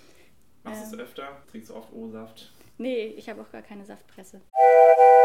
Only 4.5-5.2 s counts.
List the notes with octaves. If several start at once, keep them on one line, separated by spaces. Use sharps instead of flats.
B4 E5 G5
B4 E5 G5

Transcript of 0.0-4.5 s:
Machst du es Ähm. öfter? Trinkst du oft O-Saft? Nee, ich habe auch gar keine Saftpresse.